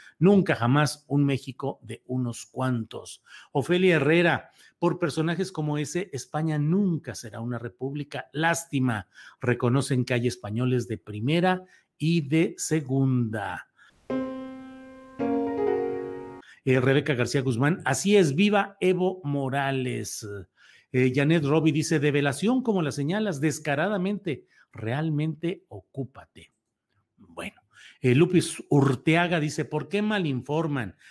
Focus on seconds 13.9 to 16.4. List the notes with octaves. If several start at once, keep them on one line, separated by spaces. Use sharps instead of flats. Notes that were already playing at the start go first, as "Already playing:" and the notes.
C4
A#3 C#4
A#4
G#4
F#4 A#4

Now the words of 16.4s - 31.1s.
Eh, Rebeca García Guzmán, así es, viva Evo Morales. Eh, Janet Robbie dice, develación como la señalas, descaradamente, realmente ocúpate. Bueno, eh, Lupis Urteaga dice, ¿por qué malinforman?